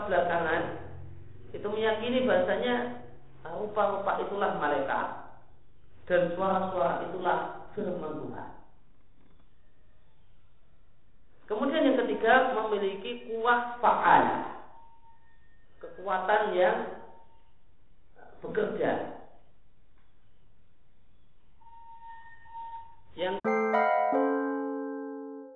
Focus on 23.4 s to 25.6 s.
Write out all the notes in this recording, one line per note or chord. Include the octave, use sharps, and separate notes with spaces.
A3 A4 C5 G5 C7
D#5 F5 F#5 B5 F6
C#4 A4 C5